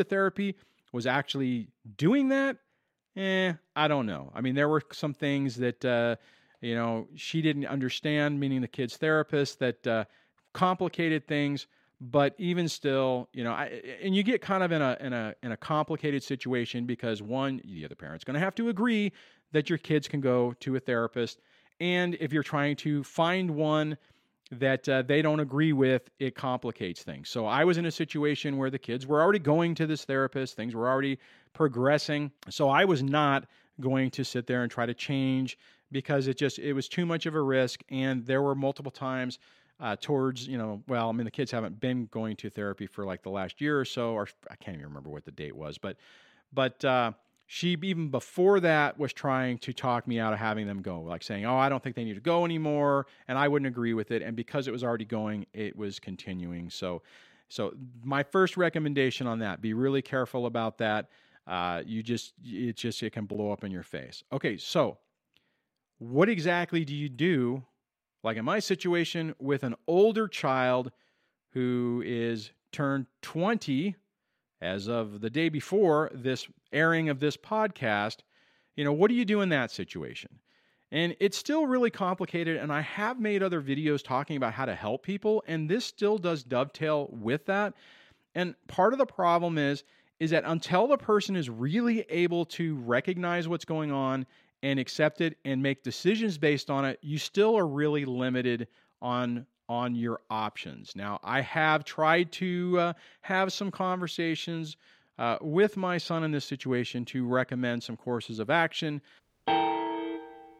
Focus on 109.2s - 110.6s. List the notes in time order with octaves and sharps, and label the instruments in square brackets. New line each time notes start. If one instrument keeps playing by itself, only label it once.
[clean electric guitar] E4 A4 A#4 [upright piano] G5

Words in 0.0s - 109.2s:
therapy, was actually doing that? Eh, I don't know. I mean, there were some things that, uh, you know, she didn't understand, meaning the kid's therapist, that uh, complicated things. But even still, you know, I, and you get kind of in a in a in a complicated situation because one, the other parent's going to have to agree that your kids can go to a therapist, and if you're trying to find one that uh, they don't agree with, it complicates things. So I was in a situation where the kids were already going to this therapist, things were already progressing. So I was not going to sit there and try to change because it just it was too much of a risk and there were multiple times uh, towards you know well i mean the kids haven't been going to therapy for like the last year or so or i can't even remember what the date was but but uh, she even before that was trying to talk me out of having them go like saying oh i don't think they need to go anymore and i wouldn't agree with it and because it was already going it was continuing. So so my first recommendation on that be really careful about that. Uh, you just it just it can blow up in your face. Okay so what exactly do you do like in my situation with an older child who is turned 20 as of the day before this airing of this podcast, you know, what do you do in that situation? And it's still really complicated. And I have made other videos talking about how to help people, and this still does dovetail with that. And part of the problem is, is that until the person is really able to recognize what's going on and accept it and make decisions based on it, you still are really limited on on your options. Now, I have tried to uh, have some conversations uh, with my son in this situation to recommend some courses of action.